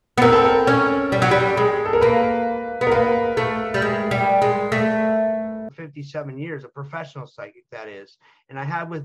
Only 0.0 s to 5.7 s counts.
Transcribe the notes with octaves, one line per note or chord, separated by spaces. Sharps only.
B3
C4 A#4
A4
A#4
C#4
G3
F#3
G3
G#3
A4
A#4
A#3 B4
B3
A#4
A#3 B4
A3
G3
G#3
G3
G#3
A3